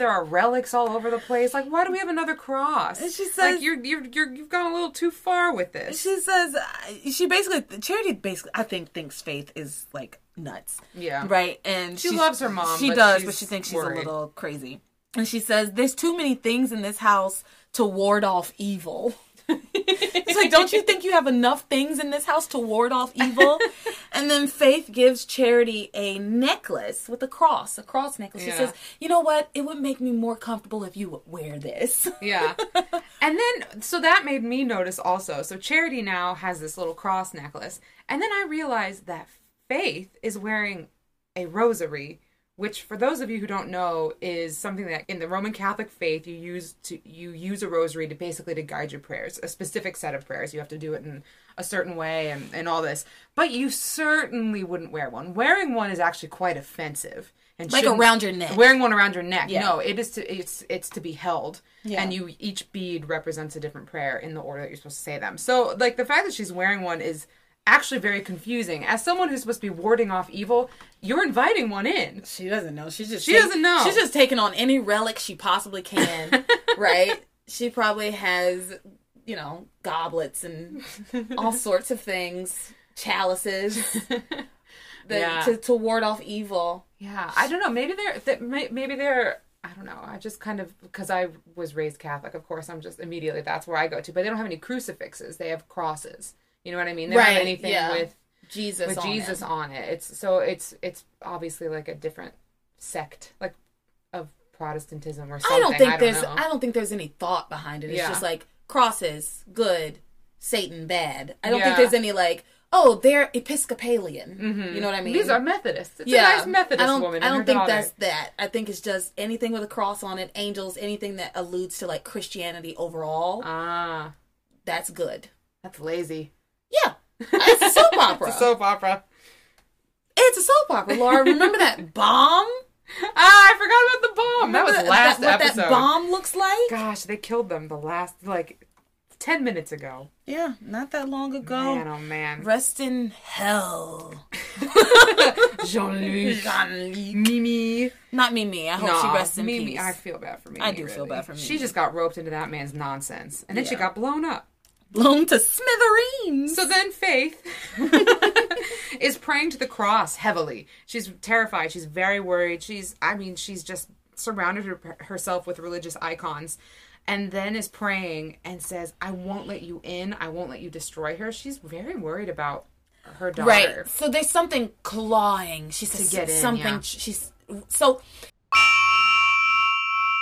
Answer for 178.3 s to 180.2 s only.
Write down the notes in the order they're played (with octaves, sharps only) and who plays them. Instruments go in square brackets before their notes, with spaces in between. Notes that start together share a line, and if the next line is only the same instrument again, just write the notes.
[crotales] C#6 E6 D7 F7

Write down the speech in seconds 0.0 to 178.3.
There are relics all over the place. Like, why do we have another cross? And she like, says- you're you're you're you've gone a little too far with this. She says, uh, she basically Charity basically I think thinks Faith is like nuts. Yeah. Right. And She loves her mom, She but does, but she thinks she's worried. a little crazy. And she says, "There's too many things in this house to ward off evil." It's like, don't you think you have enough things in this house to ward off evil? and then Faith gives Charity a necklace with a cross, a cross necklace. She says, "You know what? It would make me more comfortable if you would wear this." Yeah. and then, so that made me notice also. So Charity now has this little cross necklace. And then I realized that Faith is wearing a rosary, which for those of you who don't know is something that in the Roman Catholic faith you use to you use a rosary to basically to guide your prayers, a specific set of prayers. You have to do it in a certain way and, and all this. But you certainly wouldn't wear one. Wearing one is actually quite offensive. And Like around your neck. Wearing one around your neck. Yeah. No, it is to it's it's to be held. Yeah. And you each bead represents a different prayer in the order that you're supposed to say them. So like the fact that she's wearing one is actually very confusing. As someone who's supposed to be warding off evil, you're inviting one in. She doesn't know. She's just She doesn't know. She's just taking on any relic she possibly can, right? She probably has, you know, goblets and all sorts of things, chalices, that, Yeah. to, to ward off evil. Yeah, I don't know. Maybe they're that may- maybe they're. I don't know. I just kind of because I was raised Catholic. Of course, I'm just immediately that's where I go to. But they don't have any crucifixes. They have crosses. You know what I mean? They don't have anything yeah. with Jesus with on Jesus it. on it. It's so it's it's obviously like a different sect like of Protestantism or something. I don't think there's. know. I don't think there's any thought behind it. It's Yeah. just like crosses, good, Satan, bad. I don't Yeah. think there's any like, oh, they're Episcopalian. You know what I mean? These are Methodists. It's a nice Methodist I don't, woman. I don't think daughter. that's that. I think it's just anything with a cross on it, angels, anything that alludes to like Christianity overall. ah, that's good. that's lazy. Yeah, it's a soap opera. it's a Soap opera. it's a soap opera. Laura, remember that bomb? Ah, I forgot about the bomb. That Remember was last what episode. that bomb looks like? Gosh, they killed them the last like ten minutes ago. Yeah, not that long ago. Man, oh man. Rest in hell. Jean-Luc. Jean-Luc. Mimi. Not Mimi. I hope she rests in Mimi. peace. I feel bad for Mimi. I do feel bad for Mimi. She just got roped into that man's nonsense, and then she got blown up. Blown to smithereens. So then Faith is praying to the cross heavily. She's terrified. She's very worried. She's, I mean, she's just surrounded her, herself with religious icons. And then is praying and says, I won't let you in. I won't let you destroy her. She's very worried about her daughter. Right. So there's something clawing. She says get in, something. yeah. She's so